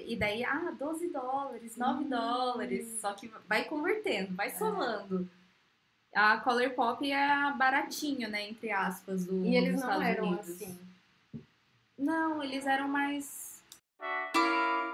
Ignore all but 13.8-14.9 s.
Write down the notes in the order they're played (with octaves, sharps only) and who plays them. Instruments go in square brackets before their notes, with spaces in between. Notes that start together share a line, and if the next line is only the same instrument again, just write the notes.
[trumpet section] D4 F#4 E5
[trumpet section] C#4 A#4 F5 [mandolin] E4 D6